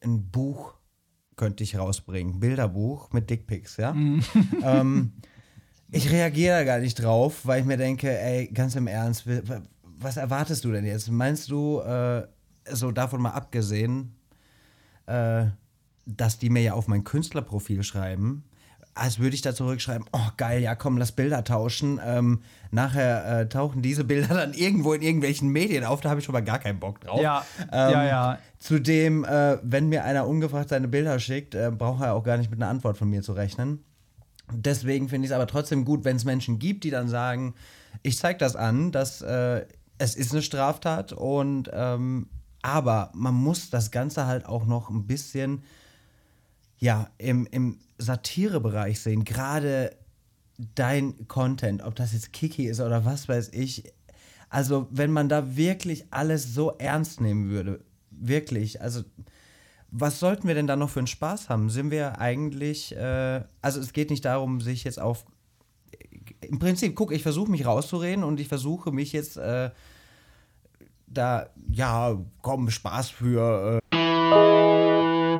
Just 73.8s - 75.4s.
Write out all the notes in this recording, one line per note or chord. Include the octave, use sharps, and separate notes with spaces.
E3
G#4 D#5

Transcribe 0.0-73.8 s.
ein Buch, könnte ich rausbringen, Bilderbuch mit Dickpics, ja. Mhm. ähm, ich reagiere gar nicht drauf, weil ich mir denke, ey, ganz im Ernst, was erwartest du denn jetzt? Meinst du, äh, so davon mal abgesehen, äh, dass die mir ja auf mein Künstlerprofil schreiben, als würde ich da zurückschreiben, oh geil, ja komm, lass Bilder tauschen. Ähm, nachher äh, tauchen diese Bilder dann irgendwo in irgendwelchen Medien auf, da habe ich schon mal gar keinen Bock drauf. Ja, ähm, ja, ja. Zudem, äh, wenn mir einer ungefragt seine Bilder schickt, äh, braucht er auch gar nicht mit einer Antwort von mir zu rechnen. Deswegen finde ich es aber trotzdem gut, wenn es Menschen gibt, die dann sagen, ich zeige das an, dass äh, es ist eine Straftat und ähm, aber man muss das Ganze halt auch noch ein bisschen ja, im, im Satirebereich sehen, gerade dein Content, ob das jetzt Kiki ist oder was weiß ich. Also, wenn man da wirklich alles so ernst nehmen würde, wirklich, also was sollten wir denn da noch für einen Spaß haben? Sind wir eigentlich, äh, also es geht nicht darum, sich jetzt auf, im Prinzip, guck, ich versuche mich rauszureden und ich versuche mich jetzt äh, da, ja, komm, Spaß für